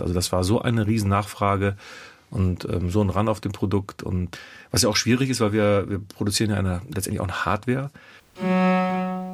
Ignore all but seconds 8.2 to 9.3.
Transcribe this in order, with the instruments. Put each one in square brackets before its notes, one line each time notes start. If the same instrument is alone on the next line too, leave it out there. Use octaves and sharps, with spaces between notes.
[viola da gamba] F#3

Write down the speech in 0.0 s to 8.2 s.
Also das war so eine riesen Nachfrage und ähm, so ein Ran auf dem Produkt und was ja auch schwierig ist, weil wir, wir produzieren ja eine, letztendlich auch eine Hardware,